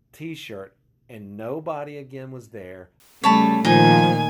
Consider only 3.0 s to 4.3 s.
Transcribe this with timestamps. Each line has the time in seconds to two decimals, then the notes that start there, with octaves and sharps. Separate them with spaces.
3.24 C#3 G3 A3 C#5 A5 B5
3.65 A#2 D#3 F3 D#4 G#5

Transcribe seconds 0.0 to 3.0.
t shirt, and nobody again was there.